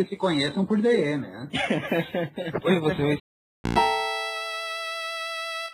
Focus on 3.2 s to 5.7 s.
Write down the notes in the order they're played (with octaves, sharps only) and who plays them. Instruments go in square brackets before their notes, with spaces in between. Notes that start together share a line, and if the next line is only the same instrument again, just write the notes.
[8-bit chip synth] A#1
[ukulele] A4 G5 A#5 [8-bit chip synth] E5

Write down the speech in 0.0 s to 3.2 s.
se conheçam por DM, né? Oi, você vem